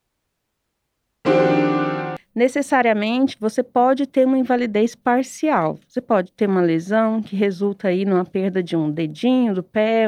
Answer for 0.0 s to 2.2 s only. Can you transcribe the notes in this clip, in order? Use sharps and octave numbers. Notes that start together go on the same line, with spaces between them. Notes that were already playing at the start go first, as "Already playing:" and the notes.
D#3 F3 C4 D4 F#4 G4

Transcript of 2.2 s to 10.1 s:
necessariamente você pode ter uma invalidez parcial. Você pode ter uma lesão que resulta aí numa perda de um dedinho do pé,